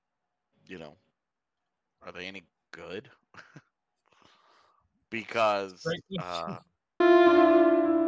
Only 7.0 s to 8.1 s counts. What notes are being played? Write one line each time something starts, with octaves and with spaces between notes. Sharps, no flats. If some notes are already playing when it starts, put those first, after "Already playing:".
Already playing: E4 F4
D4
E4
E4